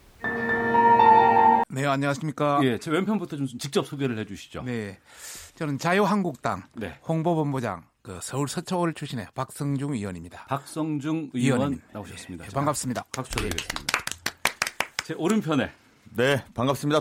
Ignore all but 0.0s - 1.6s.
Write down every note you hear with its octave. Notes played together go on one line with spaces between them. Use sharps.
A#3 A6
A6
A#5
A5
G5
A5